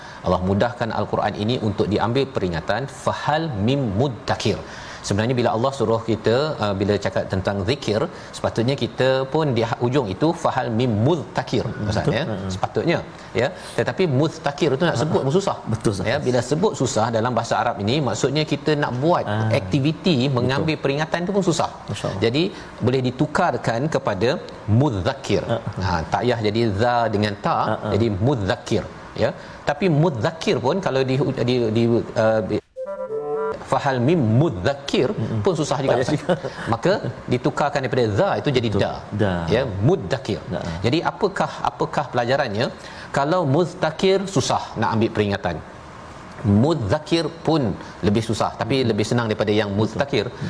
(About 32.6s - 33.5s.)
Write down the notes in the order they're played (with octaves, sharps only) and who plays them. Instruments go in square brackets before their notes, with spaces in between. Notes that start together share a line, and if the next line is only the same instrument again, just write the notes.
[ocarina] C5
[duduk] G3 [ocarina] D5
[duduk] G3 [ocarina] C5
[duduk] C3 [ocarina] A4
[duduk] D3
G3